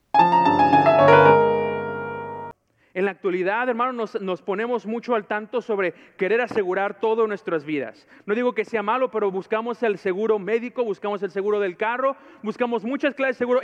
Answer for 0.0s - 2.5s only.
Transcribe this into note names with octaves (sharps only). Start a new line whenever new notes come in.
G#5
F3 A5
A#5
G2 A5
G#5
D3 G#5
E5
G1 C#5
A#4
B4
G#3 A#4